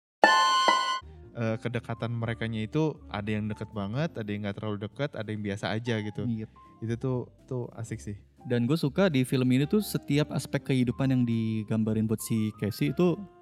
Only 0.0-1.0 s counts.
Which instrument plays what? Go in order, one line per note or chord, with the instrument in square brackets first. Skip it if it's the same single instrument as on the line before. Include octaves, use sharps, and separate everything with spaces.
[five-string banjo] A5 [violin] C6 F#6
[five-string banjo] B5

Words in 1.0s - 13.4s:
eh, kedekatan merekanya itu ada yang deket banget ada yang gak terlalu deket ada yang biasa aja gitu Iya. itu tuh tuh asik sih Dan gue suka di film ini tuh setiap aspek kehidupan yang digambarin buat si Casey itu